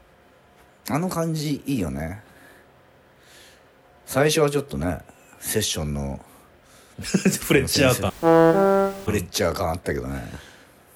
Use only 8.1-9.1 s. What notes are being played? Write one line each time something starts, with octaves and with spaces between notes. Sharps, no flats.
E3
G3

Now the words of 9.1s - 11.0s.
フレッチャー感あったけどね。